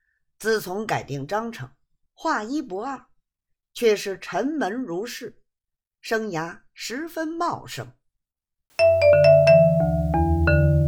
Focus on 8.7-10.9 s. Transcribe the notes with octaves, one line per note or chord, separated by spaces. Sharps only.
F#2 E5
D5
D3
E5
E3 E5
D2
E2
D3